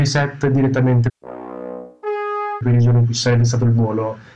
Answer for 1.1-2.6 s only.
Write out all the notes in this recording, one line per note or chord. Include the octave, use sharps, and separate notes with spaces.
B1
G#4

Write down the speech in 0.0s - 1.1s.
set direttamente